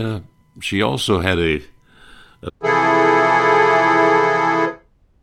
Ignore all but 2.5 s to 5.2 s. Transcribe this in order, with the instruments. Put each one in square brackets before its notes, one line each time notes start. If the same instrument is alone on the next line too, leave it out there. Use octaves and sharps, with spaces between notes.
[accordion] C3 E3 F3 E4 G#4 A4